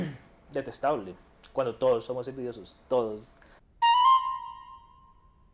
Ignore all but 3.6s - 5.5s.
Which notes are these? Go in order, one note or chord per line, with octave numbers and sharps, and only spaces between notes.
A#5
B5
C6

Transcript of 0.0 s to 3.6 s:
detestable, cuando todos somos envidiosos, todos